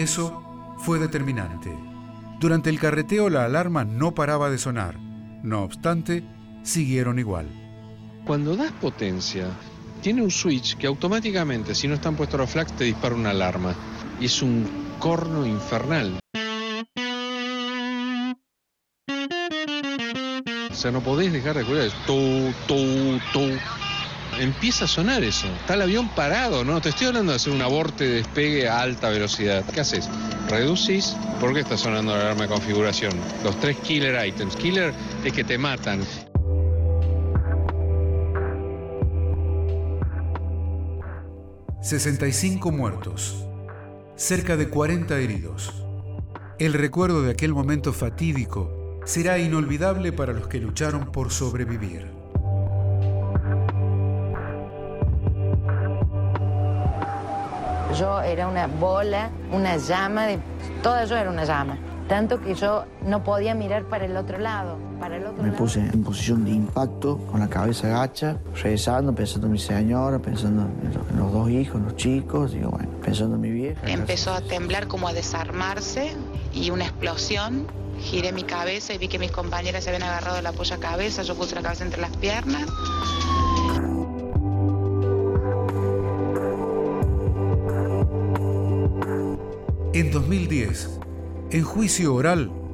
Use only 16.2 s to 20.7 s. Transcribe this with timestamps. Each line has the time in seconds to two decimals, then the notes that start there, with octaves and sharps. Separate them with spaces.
16.35 A3
16.97 B3
19.09 C#4
19.31 F4
19.51 D#4
19.68 D4
19.83 C#4
19.99 A#3
20.15 C4
20.47 A#3